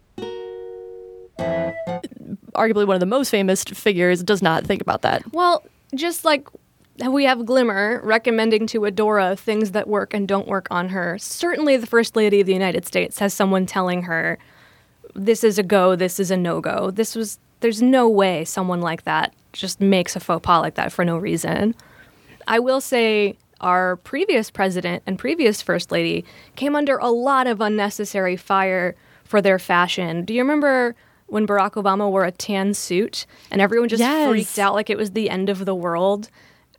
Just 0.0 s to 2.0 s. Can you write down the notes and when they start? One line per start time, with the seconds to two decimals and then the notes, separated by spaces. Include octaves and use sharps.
0.18 F#4 A#4
1.39 F2 E3 E5
1.87 F3 F#5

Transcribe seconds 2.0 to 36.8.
arguably one of the most famous figures, does not think about that. well, just like we have Glimmer recommending to Adora things that work and don't work on her. Certainly, the First Lady of the United States has someone telling her, "This is a go. This is a no go." This was. There's no way someone like that just makes a faux pas like that for no reason. I will say our previous president and previous first lady came under a lot of unnecessary fire for their fashion. Do you remember when Barack Obama wore a tan suit and everyone just Yes. freaked out like it was the end of the world?